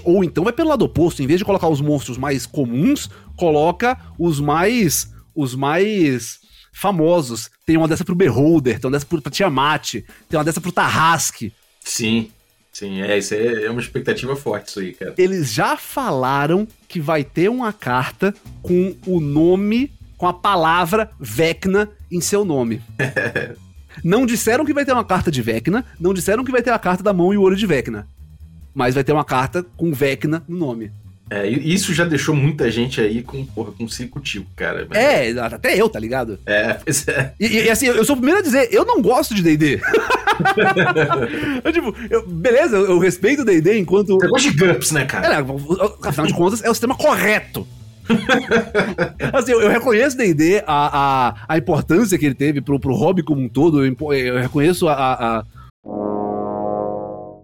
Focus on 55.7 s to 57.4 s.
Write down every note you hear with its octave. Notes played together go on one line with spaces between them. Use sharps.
F#1 G#2